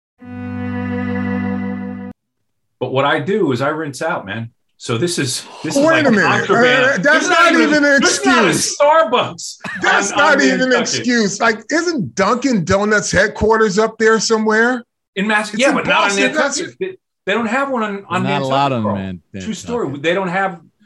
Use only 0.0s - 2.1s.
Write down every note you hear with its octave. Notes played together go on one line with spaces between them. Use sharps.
G2 B3